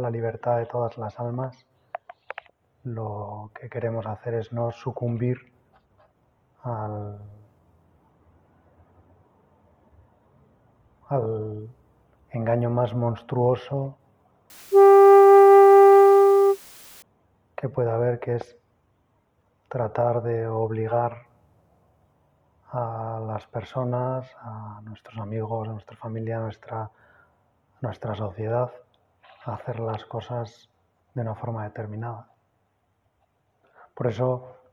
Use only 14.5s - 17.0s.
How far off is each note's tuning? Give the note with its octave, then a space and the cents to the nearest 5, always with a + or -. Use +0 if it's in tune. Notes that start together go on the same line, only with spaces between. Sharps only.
G4 +15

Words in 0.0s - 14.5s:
la libertad de todas las almas, lo que queremos hacer es no sucumbir al, engaño más monstruoso